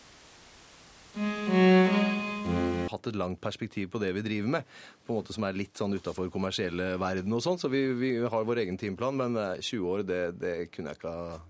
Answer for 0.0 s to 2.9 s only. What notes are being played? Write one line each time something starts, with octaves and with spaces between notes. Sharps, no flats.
G#3
F#3
G#3
F2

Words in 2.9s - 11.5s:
hatt et langt perspektiv på det vi driver med, på en måte som er litt sånn utafor kommersielle verden og sånn, så vi, vi, har vår egen timeplan, men 20 eh, år, det, det kunne jeg ikke ha